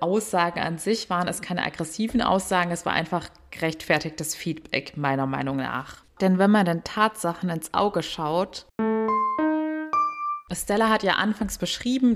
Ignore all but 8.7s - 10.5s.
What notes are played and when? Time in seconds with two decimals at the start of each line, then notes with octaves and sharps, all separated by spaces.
8.79 A3
9.08 C6
9.38 D#4
9.93 D6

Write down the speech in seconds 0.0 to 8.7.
Aussagen an sich waren es keine aggressiven Aussagen, es war einfach gerechtfertigtes Feedback meiner Meinung nach. Denn wenn man den Tatsachen ins Auge schaut,